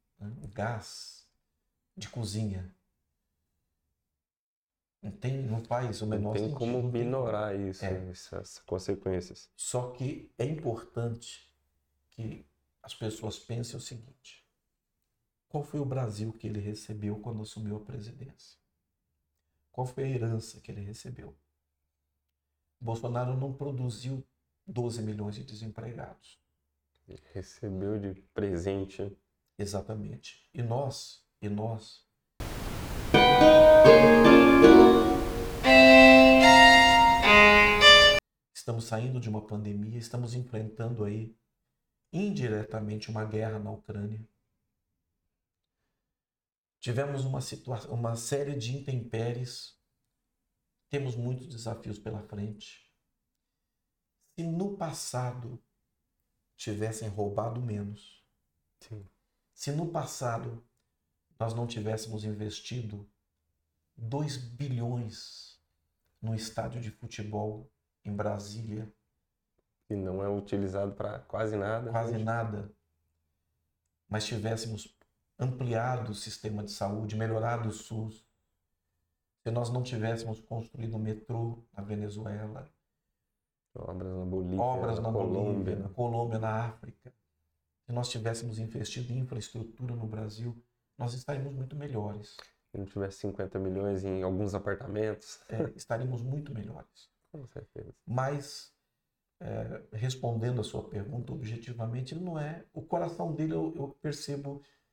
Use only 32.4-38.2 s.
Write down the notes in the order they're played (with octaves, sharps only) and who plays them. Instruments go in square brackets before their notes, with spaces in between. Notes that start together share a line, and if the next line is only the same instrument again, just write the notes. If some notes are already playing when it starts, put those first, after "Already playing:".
[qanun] B4 F#5 G5
D#4
A#3 G#4 C5 C#5
C#4 F4 D5 A5
A#3 E4 F#4
[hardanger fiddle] C4 E5
F5 A#5
G#3
D5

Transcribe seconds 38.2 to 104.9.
estamos saindo de uma pandemia, estamos enfrentando aí indiretamente uma guerra na Ucrânia. Tivemos uma situação, uma série de intempéries. Temos muitos desafios pela frente. Se no passado tivessem roubado menos, Sim. se no passado nós não tivéssemos investido 2 bilhões no estádio de futebol em Brasília, E não é utilizado para quase nada. quase hoje. nada, mas tivéssemos ampliado o sistema de saúde, melhorado o SUS, se nós não tivéssemos construído o metrô na Venezuela, Obras na Bolívia, obras na Colômbia. Bolívia, na Colômbia, na África, se nós tivéssemos investido em infraestrutura no Brasil, nós estaríamos muito melhores. Se não tivesse 50 milhões em alguns apartamentos. É, estaríamos muito melhores. Com certeza. Mas, é, respondendo a sua pergunta objetivamente, ele não é. O coração dele eu, eu percebo